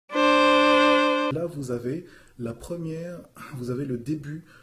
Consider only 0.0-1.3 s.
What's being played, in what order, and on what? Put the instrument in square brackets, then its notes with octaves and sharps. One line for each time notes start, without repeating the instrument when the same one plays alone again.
[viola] D4 C5